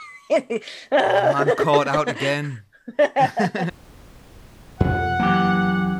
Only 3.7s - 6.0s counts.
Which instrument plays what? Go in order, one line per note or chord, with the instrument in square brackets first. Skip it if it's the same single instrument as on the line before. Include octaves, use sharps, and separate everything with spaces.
[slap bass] F2 C3 [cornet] F#5
[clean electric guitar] F#2 E3 G4 [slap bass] A#3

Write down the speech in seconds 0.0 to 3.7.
I'm caught out again.